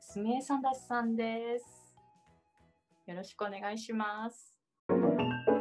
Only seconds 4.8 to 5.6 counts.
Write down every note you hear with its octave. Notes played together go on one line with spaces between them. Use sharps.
F#3 G#3 A#3 C4 C#4 F4
E3 A#3 B3 C#4 D4 E4
B2 G#3 A5 E7 F7
G6
A3 C#4 D4 G#4 A4 B4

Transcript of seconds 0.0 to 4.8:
スミエサンダスさんです。よろしくお願いします。